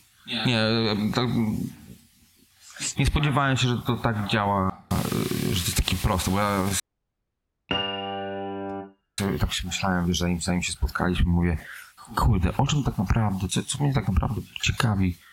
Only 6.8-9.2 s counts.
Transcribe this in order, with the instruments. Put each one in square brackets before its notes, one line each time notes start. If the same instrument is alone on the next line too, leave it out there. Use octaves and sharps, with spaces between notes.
[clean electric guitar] G2 G3 D4 [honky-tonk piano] F7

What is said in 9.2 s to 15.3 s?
tak się myślałem, wiesz, zanim, zanim się spotkaliśmy, mówię, kurde, o czym tak naprawdę, co, co mnie tak naprawdę ciekawi